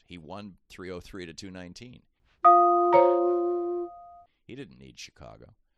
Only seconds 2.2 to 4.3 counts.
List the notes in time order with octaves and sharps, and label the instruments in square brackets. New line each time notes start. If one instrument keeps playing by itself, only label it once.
[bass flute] F4 [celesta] F5 D#6
[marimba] C5 C#5 A#5